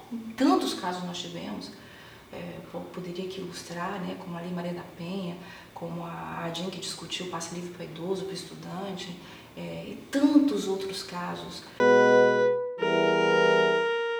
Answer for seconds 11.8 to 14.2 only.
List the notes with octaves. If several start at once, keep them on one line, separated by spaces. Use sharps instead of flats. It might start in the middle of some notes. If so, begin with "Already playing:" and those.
Already playing: B2 G#3 B3 B4
E3 G3 B3 E4 G#4 A#4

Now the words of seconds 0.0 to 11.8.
em tantos casos nós tivemos, é, poderia ilustrar, né, como a Lei Maria da Penha, como a ADIM que discutiu o passe livre para idoso, para estudante, é, e tantos outros casos